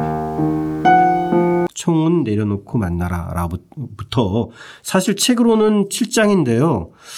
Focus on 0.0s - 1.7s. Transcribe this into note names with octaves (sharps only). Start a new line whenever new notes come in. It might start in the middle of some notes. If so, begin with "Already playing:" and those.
Already playing: D#2
D#3
F3 F#5
F3